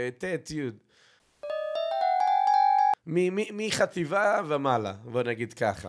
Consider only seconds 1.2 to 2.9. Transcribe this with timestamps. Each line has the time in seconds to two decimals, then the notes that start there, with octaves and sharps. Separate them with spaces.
1.43 D5
1.50 D#5
1.75 E5
1.91 G5
2.01 F#5
2.20 G#5
2.27 G5
2.47 G#5
2.54 G5
2.79 G#5